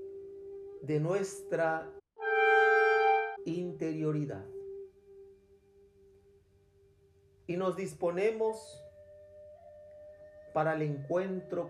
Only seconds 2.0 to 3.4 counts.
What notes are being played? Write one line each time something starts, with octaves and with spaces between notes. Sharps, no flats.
G#4 A4 F5 G5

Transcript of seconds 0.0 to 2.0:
de nuestra